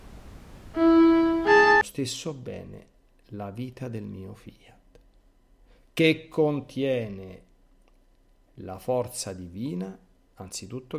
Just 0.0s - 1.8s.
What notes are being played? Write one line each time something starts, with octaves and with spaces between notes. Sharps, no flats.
E4
G#4 A5